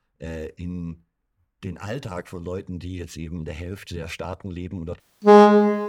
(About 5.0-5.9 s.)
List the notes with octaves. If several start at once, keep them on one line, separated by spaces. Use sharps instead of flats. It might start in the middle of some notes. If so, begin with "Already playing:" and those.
G#3